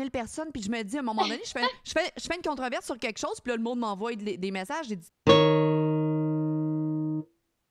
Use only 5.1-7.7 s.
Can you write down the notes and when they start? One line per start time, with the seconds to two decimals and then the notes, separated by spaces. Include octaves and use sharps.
5.27 D#3 C#5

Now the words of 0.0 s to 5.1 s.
000 personnes, puis je me dis, à un moment donné, je fais, je fais, je fais une controverse sur quelque chose, puis là, le monde m'envoie des, messages, j'ai dit,